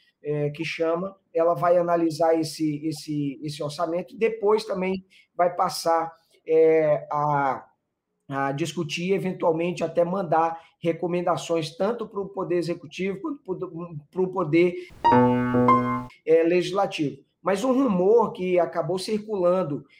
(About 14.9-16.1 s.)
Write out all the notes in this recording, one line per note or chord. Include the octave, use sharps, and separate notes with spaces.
A#5
B2 A5
B2
C6